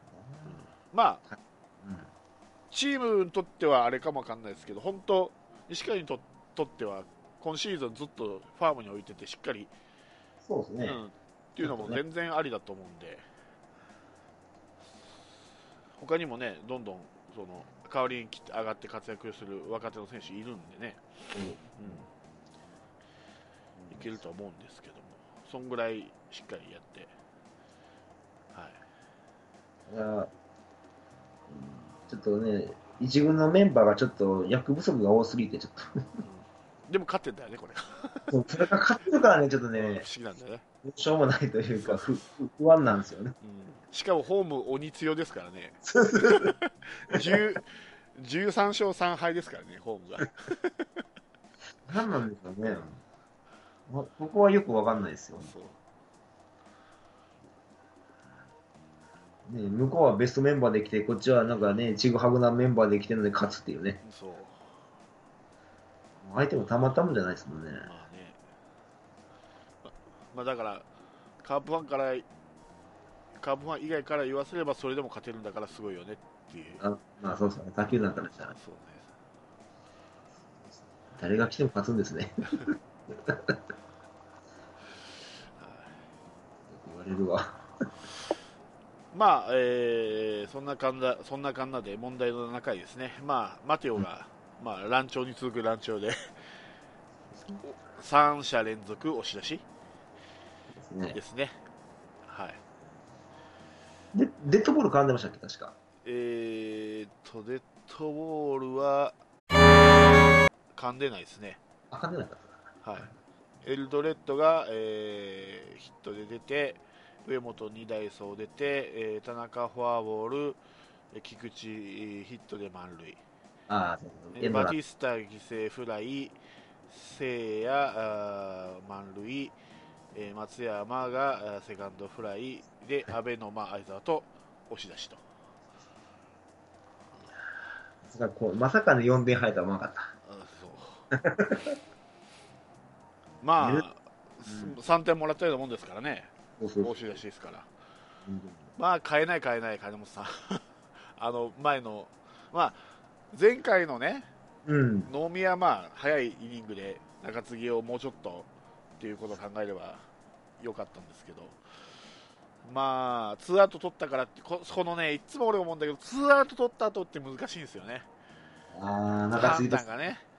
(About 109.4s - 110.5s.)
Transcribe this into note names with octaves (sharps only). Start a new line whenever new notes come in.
E2 C#3 G3 D5
C#5